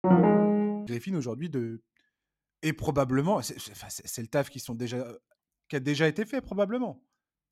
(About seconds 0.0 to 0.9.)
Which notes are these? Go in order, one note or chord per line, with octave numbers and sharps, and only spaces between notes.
F#3
F3
D#3
G#3